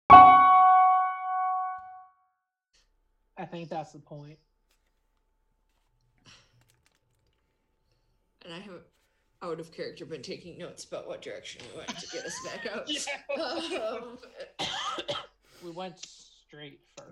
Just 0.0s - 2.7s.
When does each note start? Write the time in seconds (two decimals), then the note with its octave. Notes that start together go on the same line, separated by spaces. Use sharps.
0.10 F#5 C#6